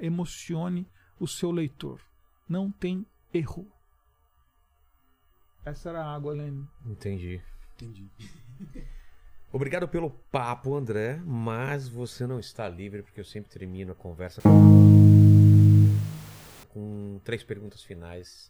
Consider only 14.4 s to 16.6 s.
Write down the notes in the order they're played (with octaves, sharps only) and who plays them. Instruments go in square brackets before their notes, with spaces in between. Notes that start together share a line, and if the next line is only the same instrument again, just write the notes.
[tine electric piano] G#2 D#3